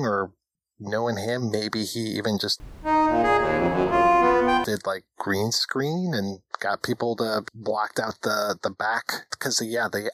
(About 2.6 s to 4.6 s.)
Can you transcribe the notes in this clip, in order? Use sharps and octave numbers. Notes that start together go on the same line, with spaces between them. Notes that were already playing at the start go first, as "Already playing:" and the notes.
D#4
A#2
G#4
D#2
F2
F#2
F4
B3
G5